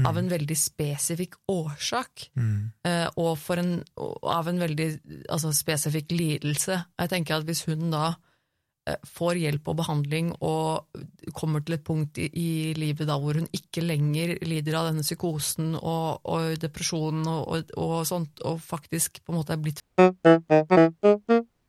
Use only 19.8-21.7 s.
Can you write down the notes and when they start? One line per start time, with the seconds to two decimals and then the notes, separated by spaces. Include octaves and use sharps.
19.98 F#3
20.25 E3
20.51 D#3
20.71 F#3
20.77 E3
21.04 G#3
21.30 A#3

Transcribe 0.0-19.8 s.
av en veldig spesifikk årsak, Mm. eh, og for en, av en veldig altså, spesifikk lidelse. Jeg tenker at hvis hun da eh, får hjelp og behandling og kommer til et punkt i, i livet da hvor hun ikke lenger lider av denne psykosen og, og depresjonen og, og, og sånt, og faktisk på en måte er blitt